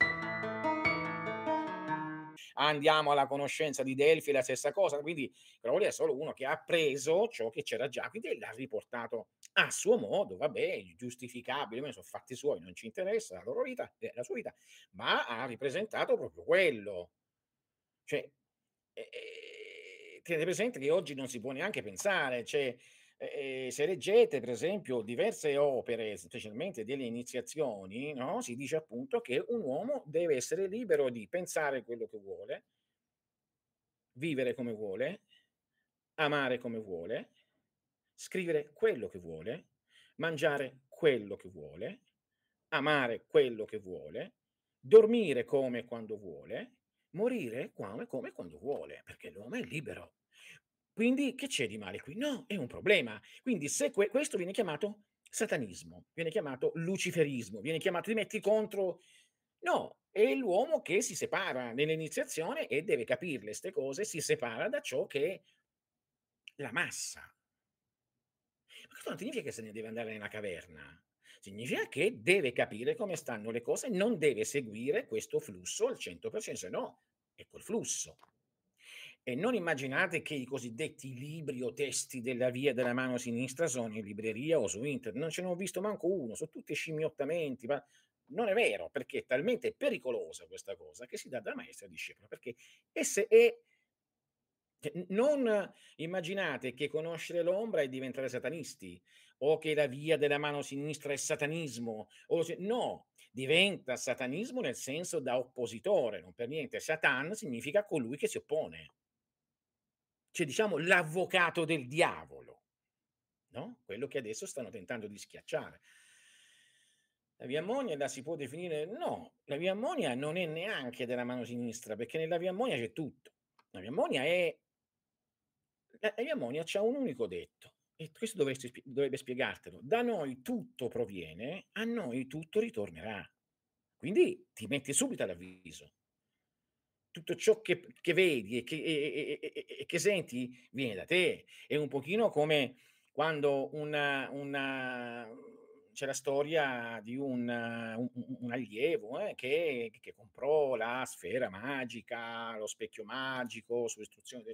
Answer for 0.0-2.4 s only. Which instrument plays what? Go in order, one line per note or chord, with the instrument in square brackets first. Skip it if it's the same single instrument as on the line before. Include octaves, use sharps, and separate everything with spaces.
[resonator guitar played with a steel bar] E3 [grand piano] B6
[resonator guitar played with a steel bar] A2
A3
D#4
[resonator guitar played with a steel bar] E3 [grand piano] C#7
[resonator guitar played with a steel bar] A2
A3
D#4
F#3
D#3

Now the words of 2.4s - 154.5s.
andiamo alla conoscenza di Delfi, la stessa cosa. Quindi Crowley è solo uno che ha preso ciò che c'era già, quindi l'ha riportato a suo modo, vabbè, giustificabile, sono fatti suoi, non ci interessa la loro vita, la sua vita, ma ha ripresentato proprio quello cioè, eh, tenete presente che oggi non si può neanche pensare, cioè, eh, se leggete per esempio diverse opere, specialmente delle iniziazioni, no? si dice appunto che un uomo deve essere libero di pensare quello che vuole, vivere come vuole, amare come vuole, scrivere quello che vuole, mangiare quello che vuole, amare quello che vuole, dormire come e quando vuole, morire quando, come quando vuole, perché l'uomo è libero. Quindi che c'è di male qui? No, è un problema. Quindi se que- questo viene chiamato satanismo, viene chiamato luciferismo, viene chiamato ti metti contro... No, è l'uomo che si separa nell'iniziazione e deve capire queste cose, si separa da ciò che è la massa. Ma questo non significa che se ne deve andare nella caverna. Significa che deve capire come stanno le cose, non deve seguire questo flusso al 100%, se no è quel flusso. E non immaginate che i cosiddetti libri o testi della via della mano sinistra sono in libreria o su internet, non ce ne ho visto manco uno, sono tutti scimmiottamenti, ma non è vero, perché è talmente pericolosa questa cosa che si dà da maestra a discepolo, perché esse è non immaginate che conoscere l'ombra è diventare satanisti o che la via della mano sinistra è satanismo. Se, no, diventa satanismo nel senso da oppositore, non per niente. Satan significa colui che si oppone. Cioè, diciamo, l'avvocato del diavolo, no? Quello che adesso stanno tentando di schiacciare. La via ammonia la si può definire? No, la via ammonia non è neanche della mano sinistra, perché nella via ammonia c'è tutto. La via ammonia è la, c'ha un unico detto, e questo dovresti dovrebbe spiegartelo, da noi tutto proviene, a noi tutto ritornerà. Quindi ti metti subito all'avviso. Tutto ciò che che vedi e che e e e che senti viene da te. È un pochino come quando una una c'è la storia di un un un allievo, eh, che che comprò la sfera magica, lo specchio magico su istruzione del